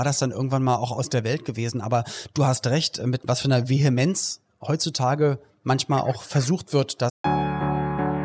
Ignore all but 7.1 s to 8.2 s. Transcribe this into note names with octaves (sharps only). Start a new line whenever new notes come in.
D2 D3 F#3 G#5
D2 D3 F#3
D3 F#3